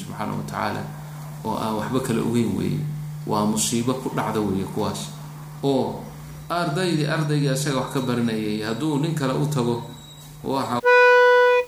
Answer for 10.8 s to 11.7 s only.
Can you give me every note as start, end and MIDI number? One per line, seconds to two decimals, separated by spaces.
10.85 11.60 71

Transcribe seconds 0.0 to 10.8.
subxaana wa tacaala oo aan waxba kala ogeyn weeye. Waa musiibo ku dhacda weeye kuwaas oo ardaydii ardaygii isaga wax ka baranayay hadduu nin kale u tago waxa